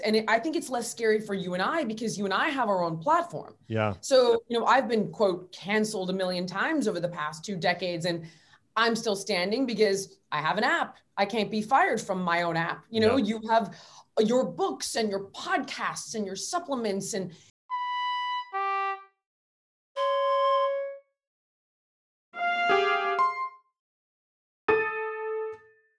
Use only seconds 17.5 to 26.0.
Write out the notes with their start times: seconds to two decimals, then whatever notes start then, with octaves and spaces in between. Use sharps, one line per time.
17.71 B5
18.53 G4
19.97 C#5 C6
22.37 F5
22.69 G4 G#4
23.19 C6
24.68 A4 D#6 A6 D#7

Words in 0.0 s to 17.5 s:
And it, i think it's less scary for you and i because you and i have our own platform. Yeah. So you know i've been quote canceled a million times over the past two decades and i'm still standing because i have an app. I can't be fired from my own app. You know yeah. you have your books and your podcasts and your supplements, and